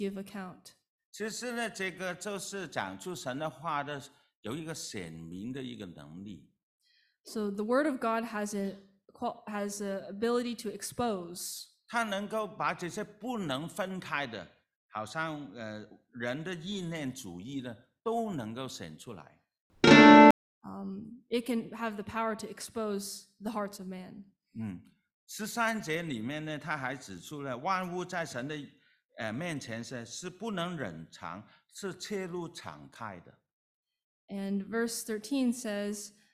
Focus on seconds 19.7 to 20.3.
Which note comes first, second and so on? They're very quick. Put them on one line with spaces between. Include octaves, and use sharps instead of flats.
A#4 A3 D4